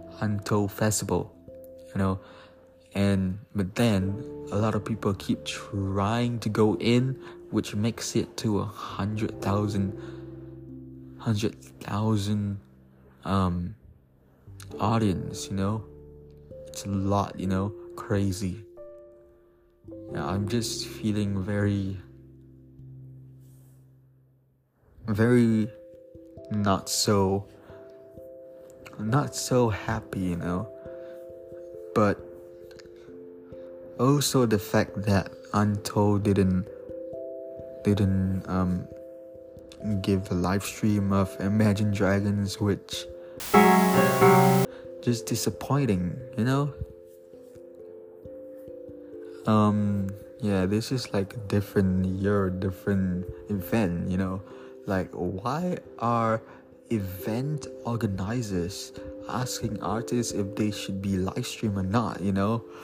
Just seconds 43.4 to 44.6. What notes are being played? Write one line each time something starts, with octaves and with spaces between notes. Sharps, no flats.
F#3 G#3 C#4 E5
C3 C#5
C3 F#3 G3